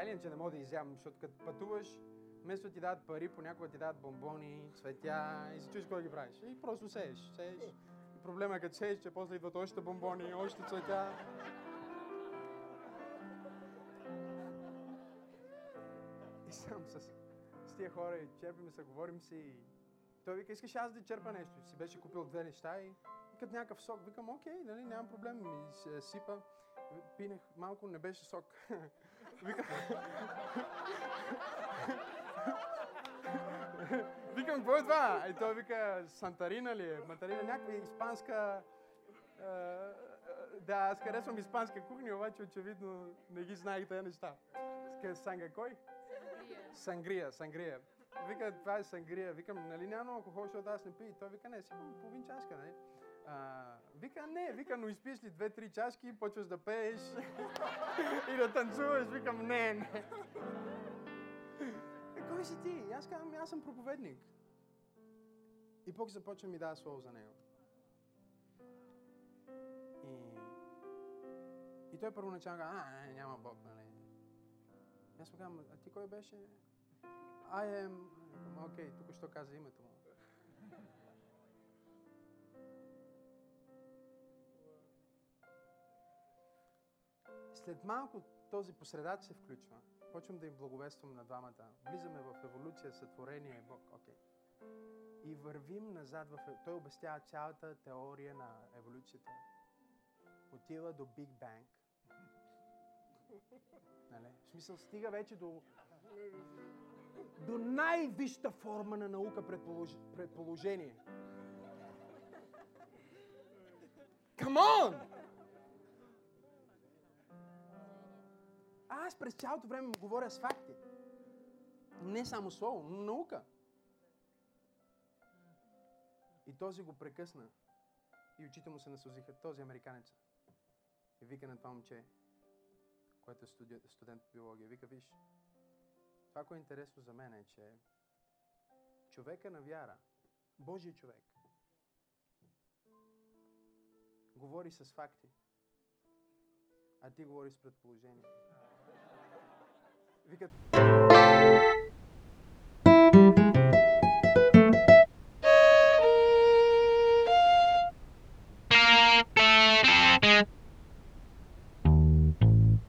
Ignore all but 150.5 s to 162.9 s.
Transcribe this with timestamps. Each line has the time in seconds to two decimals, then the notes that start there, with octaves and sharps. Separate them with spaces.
150.74 A2 C3 E4
151.10 F4 G4 A4 B6
152.86 E4
153.13 G3
153.37 G#3
153.54 C3
153.73 E5
154.02 G#5
154.23 E5
154.36 B4
154.54 A3
154.73 E5
154.88 E5
155.44 C#5 D#5
156.00 A#4
157.28 F5
158.71 A#3 A#4
159.37 A4 E5
159.84 C4 A4
160.23 G#3
161.85 D#2
162.41 A1